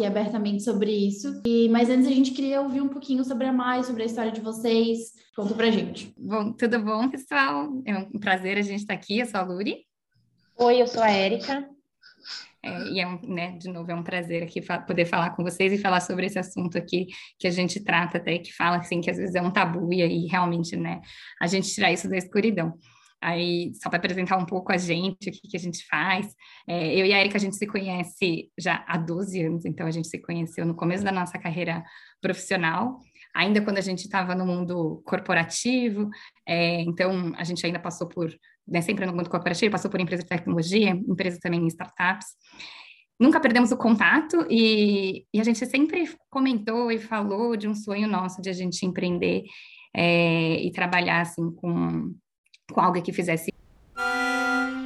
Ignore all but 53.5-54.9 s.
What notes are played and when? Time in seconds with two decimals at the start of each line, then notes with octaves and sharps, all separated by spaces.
53.98 B3 C4 G4 F6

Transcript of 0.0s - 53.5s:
abertamente sobre isso. E, mas antes a gente queria ouvir um pouquinho sobre a mais, sobre a história de vocês. Conta pra gente. Bom, tudo bom, pessoal? É um prazer a gente estar aqui. Eu sou a Luri. Oi, eu sou a Érica. É, e é um, né, de novo, é um prazer aqui fa poder falar com vocês e falar sobre esse assunto aqui que a gente trata até, que fala assim, que às vezes é um tabu e aí realmente, né, a gente tirar isso da escuridão. Aí, só para apresentar um pouco a gente, o que, que a gente faz. É, eu e a Erika, a gente se conhece já há 12 anos, então a gente se conheceu no começo da nossa carreira profissional, ainda quando a gente estava no mundo corporativo, é, então a gente ainda passou por, né, sempre no mundo corporativo, passou por empresa de tecnologia, empresa também em startups. Nunca perdemos o contato e, e a gente sempre comentou e falou de um sonho nosso de a gente empreender é, e trabalhar assim com com algo que fizesse